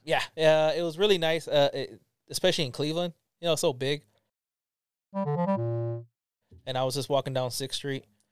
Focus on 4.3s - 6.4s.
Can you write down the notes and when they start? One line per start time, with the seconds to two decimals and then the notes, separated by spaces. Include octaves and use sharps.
5.15 G3
5.26 D3
5.36 F3
5.47 G3
5.57 A#2